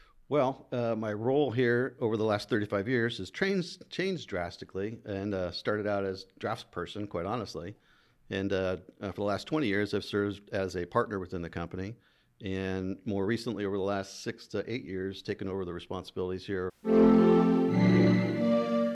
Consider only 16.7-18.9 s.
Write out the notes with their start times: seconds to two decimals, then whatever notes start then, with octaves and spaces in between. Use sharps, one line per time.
16.83 F3 A3 C4 G4 A4
17.66 A#2 E3 F#3 D4 B6 C7
18.31 A#3 D5